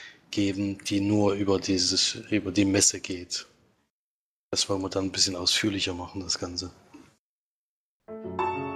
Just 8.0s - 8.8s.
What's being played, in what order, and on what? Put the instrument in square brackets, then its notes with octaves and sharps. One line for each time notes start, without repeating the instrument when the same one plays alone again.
[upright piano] A3
F#2
F#3 A5 C#6
C#3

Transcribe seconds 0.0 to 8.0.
geben, die nur über dieses, über die Messe geht. Das wollen wir dann ein bisschen ausführlicher machen, das Ganze.